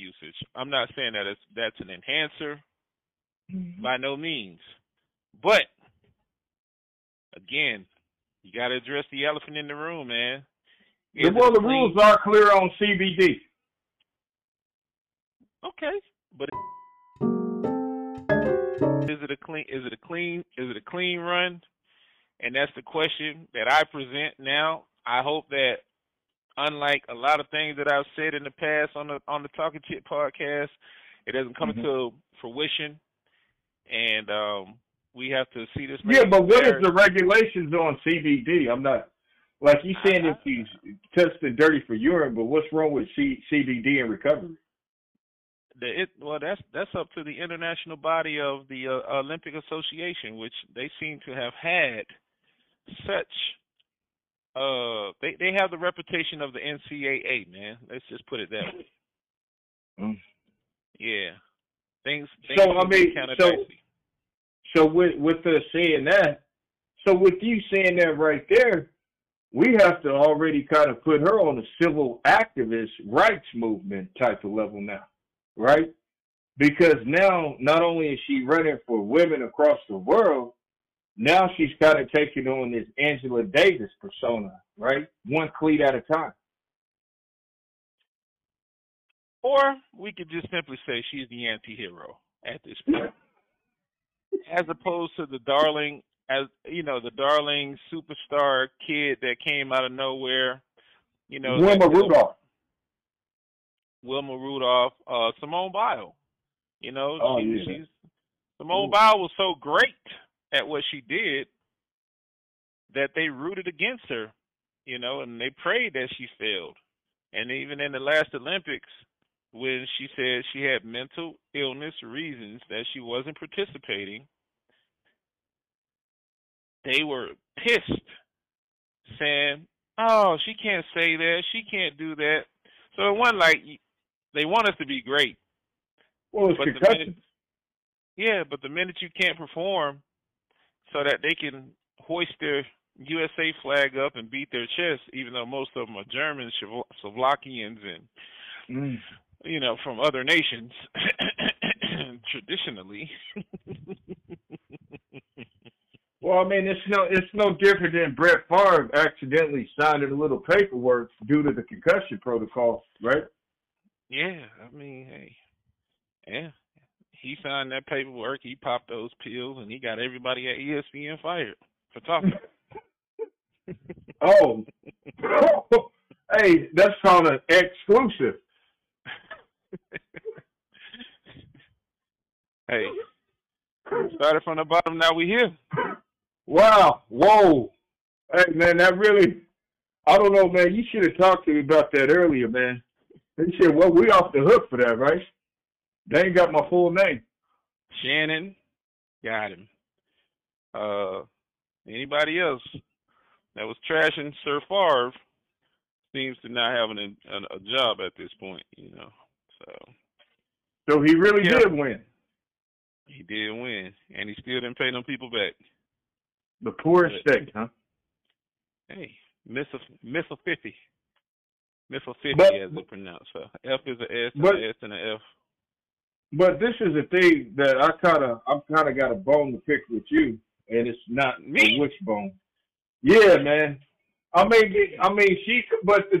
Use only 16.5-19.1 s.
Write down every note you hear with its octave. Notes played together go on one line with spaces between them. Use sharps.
B5
F#3 G#3 A#3
C4 A4
D2 G#3 D4 D#5 G#6
F#4 G4 C5
C#3 D#4 A4 C#5 D5